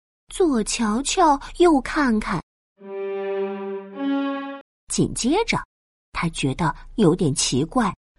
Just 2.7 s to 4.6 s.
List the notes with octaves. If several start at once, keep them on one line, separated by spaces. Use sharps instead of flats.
G3
C#4